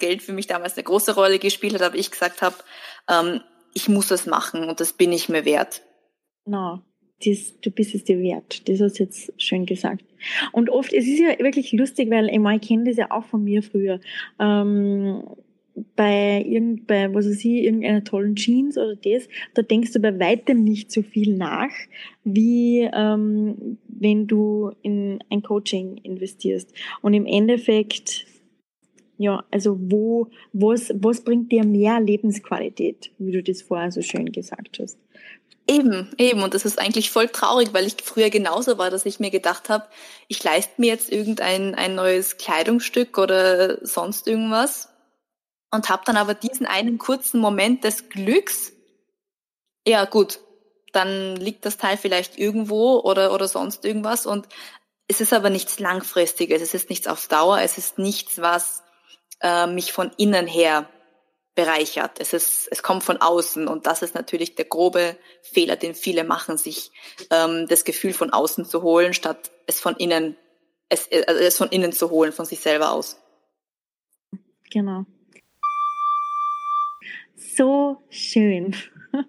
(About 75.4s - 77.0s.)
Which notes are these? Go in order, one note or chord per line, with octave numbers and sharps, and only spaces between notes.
D6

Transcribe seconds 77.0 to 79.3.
So schön.